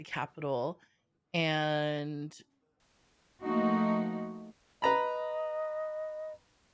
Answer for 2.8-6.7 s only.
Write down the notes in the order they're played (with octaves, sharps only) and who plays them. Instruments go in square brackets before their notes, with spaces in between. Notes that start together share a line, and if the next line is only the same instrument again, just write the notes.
[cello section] F3 A3 A#3 D#4 F#4
[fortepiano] B4 A#5 B5 [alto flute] D#5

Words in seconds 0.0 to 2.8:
Capitol, and